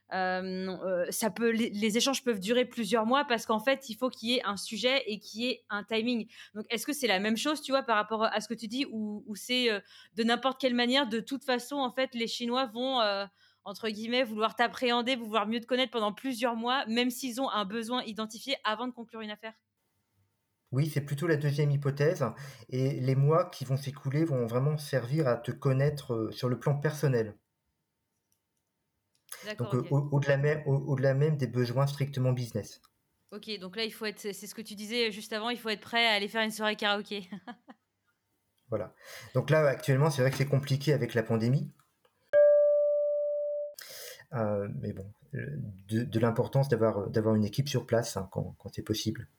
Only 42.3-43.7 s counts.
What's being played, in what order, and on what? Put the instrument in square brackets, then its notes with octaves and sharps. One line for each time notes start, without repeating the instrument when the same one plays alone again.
[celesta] D5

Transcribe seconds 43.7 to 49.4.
euh, mais bon, de, l'importance d'avoir d'avoir une équipe sur place hein, quand, c'est possible.